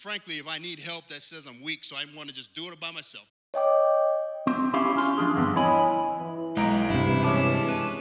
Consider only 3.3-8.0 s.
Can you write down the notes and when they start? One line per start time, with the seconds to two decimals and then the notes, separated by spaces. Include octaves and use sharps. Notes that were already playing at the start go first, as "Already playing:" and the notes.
3.54 C#5 D#5 G5 D6
4.47 C4
4.74 C#4 E4 G4 F5
4.96 C#4 F4 C6
5.18 F3 G#3 D4 G#4
5.35 E2 G2 D3 B3 C4
5.56 E4 C#5 D#5 G#5 B5
6.19 E3
6.57 B1 G#3 A#5 D7
6.90 G2 C3 E4
7.24 G#3 C#4 A5 D6
7.69 B4